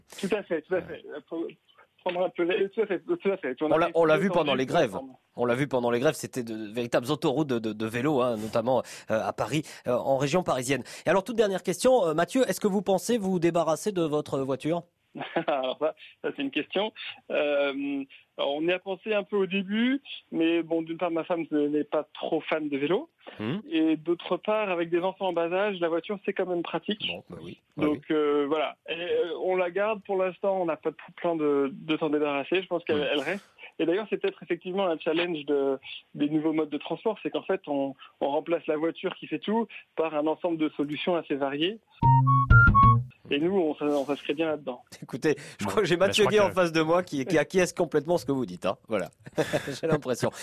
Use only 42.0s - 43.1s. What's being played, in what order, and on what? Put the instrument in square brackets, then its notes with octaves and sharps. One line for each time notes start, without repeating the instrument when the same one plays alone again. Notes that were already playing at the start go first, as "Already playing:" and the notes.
[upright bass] C3 [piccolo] A#5
[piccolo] C#6
[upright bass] A#2 [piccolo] F6
[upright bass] G#2
[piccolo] C#6
[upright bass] A#2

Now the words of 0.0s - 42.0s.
Tout à fait, tout à fait. On l'a vu pendant les grèves. On l'a vu pendant les grèves, c'était de, véritables autoroutes de, de, vélo, hein, notamment euh, à Paris, euh, en région parisienne. Et alors, toute dernière question, euh, Mathieu, est-ce que vous pensez vous débarrasser de votre voiture? alors ça, ça c'est une question. Euh, on y a pensé un peu au début, mais bon, d'une part, ma femme n'est pas trop fan de vélo, hum. et d'autre part, avec des enfants en bas âge, la voiture c'est quand même pratique. Bah oui. Bah Donc euh, voilà, euh, on la garde pour l'instant. On n'a pas de plan de, de s'en débarrasser. Je pense qu'elle hum. reste. Et d'ailleurs, c'est peut-être effectivement un challenge de, des nouveaux modes de transport, c'est qu'en fait, on, on remplace la voiture qui fait tout par un ensemble de solutions assez variées.